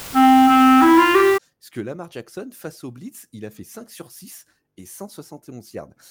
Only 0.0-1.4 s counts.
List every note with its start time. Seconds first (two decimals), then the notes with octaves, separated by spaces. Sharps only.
0.14 C4
0.48 C4
0.81 E4
0.98 F4
1.15 G4